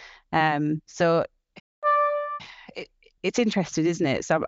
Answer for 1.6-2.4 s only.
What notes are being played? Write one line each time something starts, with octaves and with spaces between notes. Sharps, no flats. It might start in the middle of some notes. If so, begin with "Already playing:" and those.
D5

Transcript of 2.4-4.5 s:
it, it's interesting, isn't it? So